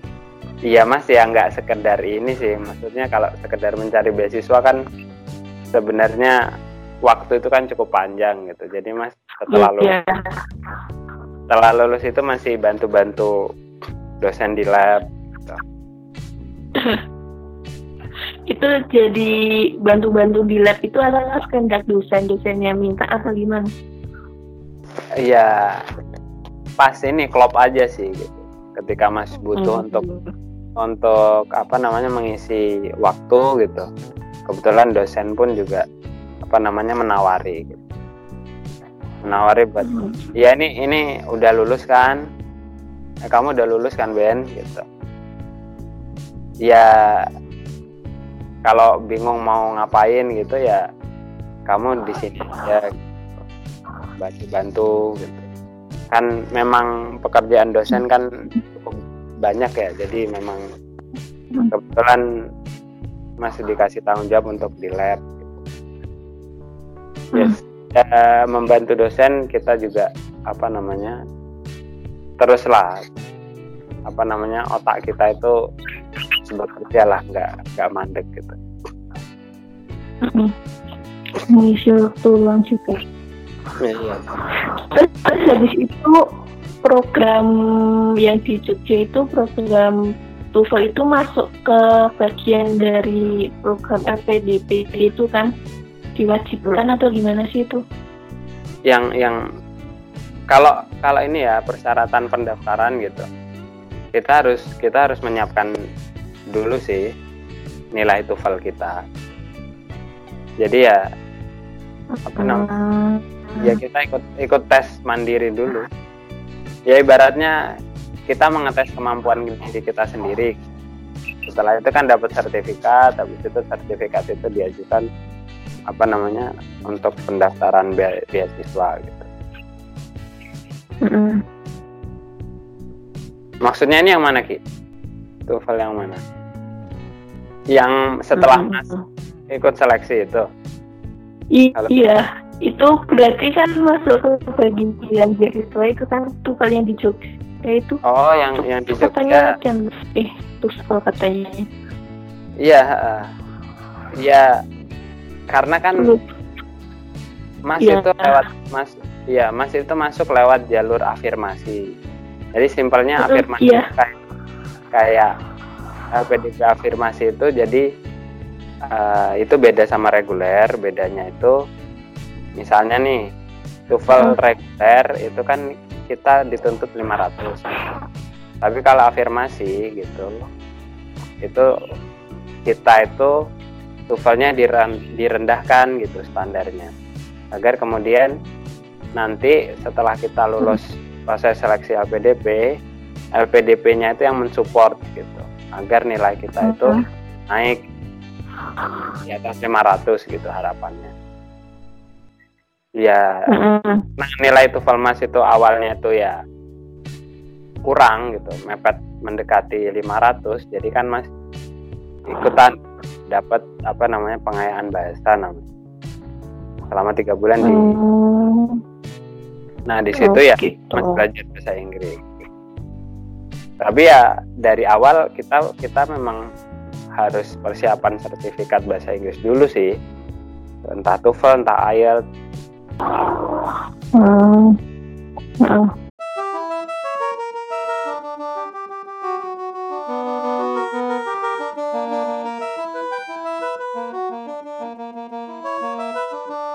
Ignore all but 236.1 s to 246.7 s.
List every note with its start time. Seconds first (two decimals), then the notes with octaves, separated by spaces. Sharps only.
236.20 E5
236.37 G4
236.54 E4
236.70 E5
236.88 E5
237.04 C#5
237.20 A#4
237.38 A#4
237.54 A#4
237.71 E5
237.88 A#4
238.06 D4
238.22 D4
238.39 D4
238.56 G4
238.73 G4
238.89 G4
239.06 G4
239.23 F#4
239.40 F#4
239.57 F#4
239.74 F#4
239.91 D4
240.08 B3
240.25 D4
240.42 B3
240.59 F#4
240.75 A#4
240.93 B3
241.09 A#4
241.26 G4
241.42 A#4
241.60 D4
241.76 D4
241.93 A#3
242.10 D4
242.27 A#3
242.45 A#4
242.61 E5
242.77 E4
242.94 B4
243.12 G5
243.28 E4
243.45 E5
243.62 B4
243.79 B4
243.95 A#3
244.13 F#4
244.30 A#3
244.47 D4
244.64 D4
244.80 A#3
244.97 A#3
245.15 A#3
245.31 A#3
245.48 E4
245.64 C#5
245.81 A#3
245.98 E5
246.15 B4
246.32 D4
246.49 D4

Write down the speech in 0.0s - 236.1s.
Iya mas ya nggak sekedar ini sih. Maksudnya kalau sekedar mencari beasiswa kan sebenarnya waktu itu kan cukup panjang gitu jadi mas setelah lulus yeah. setelah lulus itu masih bantu-bantu dosen di lab gitu. itu jadi bantu-bantu di lab itu adalah kehendak dosen-dosennya minta atau gimana? Iya pas ini klop aja sih gitu ketika mas butuh hmm. untuk untuk apa namanya mengisi waktu gitu kebetulan dosen pun juga apa namanya menawari gitu. menawari buat hmm. ya ini ini udah lulus kan? Eh, kamu udah lulus kan Ben? Gitu. Ya kalau bingung mau ngapain gitu ya kamu di sini ya bantu bantu gitu. Kan memang pekerjaan dosen kan cukup banyak ya jadi memang kebetulan masih dikasih tanggung jawab untuk di lab. Yes. Ya, membantu dosen kita juga apa namanya teruslah apa namanya otak kita itu bekerja lah nggak nggak mandek gitu. Mengisi waktu luang juga. Ya, iya. terus, terus habis itu program yang di Jogja itu program TOEFL itu masuk ke bagian dari program LPDP itu kan diwajibkan atau gimana sih itu? Yang yang kalau kalau ini ya persyaratan pendaftaran gitu, kita harus kita harus menyiapkan dulu sih nilai TOEFL kita. Jadi ya apa namanya? Hmm. Ya kita ikut ikut tes mandiri dulu. Ya ibaratnya kita mengetes kemampuan diri kita sendiri setelah itu kan dapat sertifikat habis itu sertifikat itu diajukan apa namanya untuk pendaftaran beasiswa gitu mm -hmm. maksudnya ini yang mana ki TOEFL yang mana yang setelah mm -hmm. ikut seleksi itu I Halo. iya itu berarti kan masuk ke bagian beasiswa itu kan TOEFL yang di Jogja ya itu. Oh yang yang di katanya jam eh tuh katanya? Iya iya. Karena kan mas ya. itu lewat mas iya mas itu masuk lewat jalur afirmasi. Jadi simpelnya afirmasi ya. kayak kayak PDP afirmasi itu jadi uh, itu beda sama reguler bedanya itu misalnya nih TOEFL hmm. reguler itu kan kita dituntut 500 tapi kalau afirmasi gitu itu kita itu tuvalnya direndahkan gitu standarnya. Agar kemudian nanti setelah kita lulus proses seleksi LPDP LPDP-nya itu yang mensupport gitu. Agar nilai kita itu naik di atas 500 gitu harapannya ya nah nilai itu Falmas itu awalnya itu ya kurang gitu mepet mendekati 500 jadi kan mas ikutan dapat apa namanya pengayaan bahasa namanya selama tiga bulan di hmm. nah di situ oh, ya gitu. mas belajar bahasa Inggris tapi ya dari awal kita kita memang harus persiapan sertifikat bahasa Inggris dulu sih entah TOEFL entah IELTS Hmm. hmm.